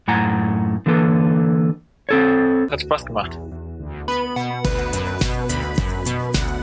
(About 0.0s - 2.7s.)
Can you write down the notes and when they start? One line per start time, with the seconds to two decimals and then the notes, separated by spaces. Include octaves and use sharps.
0.08 F#2 A2 F#5 G#5 A#5
0.86 D3 E3 A#3 A4 B4
2.09 C4 A4 C#5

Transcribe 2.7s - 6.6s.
Hat Spaß gemacht.